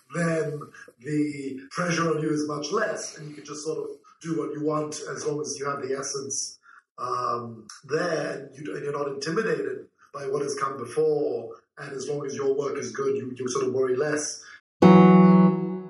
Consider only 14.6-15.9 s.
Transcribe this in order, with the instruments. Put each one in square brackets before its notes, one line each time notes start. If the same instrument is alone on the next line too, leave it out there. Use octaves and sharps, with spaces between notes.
[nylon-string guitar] E3 F#3